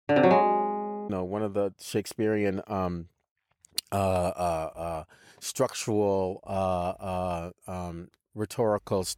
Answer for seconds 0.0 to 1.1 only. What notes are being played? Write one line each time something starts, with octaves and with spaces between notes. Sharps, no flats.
D3
C3
F#3
G#3